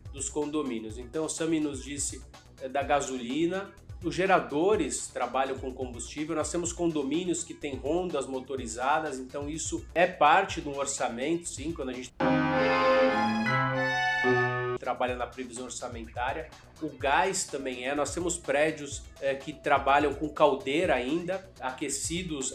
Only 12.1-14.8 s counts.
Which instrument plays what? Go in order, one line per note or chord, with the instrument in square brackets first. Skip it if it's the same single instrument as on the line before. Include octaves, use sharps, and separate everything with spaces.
[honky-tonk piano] F2 D3 D#3
[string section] C4 G#4 A4 [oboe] F4
[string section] A2 G#5
[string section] C3 [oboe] E4 [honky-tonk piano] F#6 B6
[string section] F#5 [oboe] A5
[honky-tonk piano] B2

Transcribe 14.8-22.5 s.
trabalha na previsão orçamentária. O gás também é, nós temos prédios é, que trabalham com caldeira ainda, aquecidos